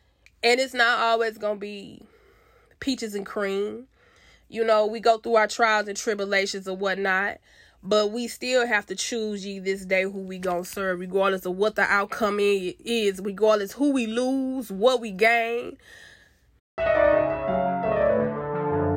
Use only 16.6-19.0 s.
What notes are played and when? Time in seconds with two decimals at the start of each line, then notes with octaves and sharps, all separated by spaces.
16.78 F#4 E5
16.86 D#5
16.95 D#4 D5
17.04 D#5
17.13 C#3 E5
17.30 C#3 E5
17.48 F#3 F5
17.66 F#3
17.83 A3 E5
17.92 D#5
17.96 D5
18.00 A2 C#5
18.10 B4
18.18 D3
18.36 D3 A4
18.53 F3
18.71 F#2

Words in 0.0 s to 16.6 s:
And it's not always gonna be peaches and cream. You know we go through our trials and tribulations or whatnot but we still have to choose ye this day who we gonna serve regardless of what the outcome is regardless who we lose what we gain